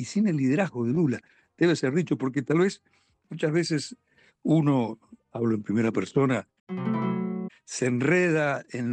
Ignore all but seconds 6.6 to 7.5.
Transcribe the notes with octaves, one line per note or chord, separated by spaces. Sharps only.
F#3
C3
A3
E3
F#3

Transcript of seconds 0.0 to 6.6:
sin el liderazgo de Lula. Debe ser dicho, porque tal vez muchas veces uno, hablo en primera persona,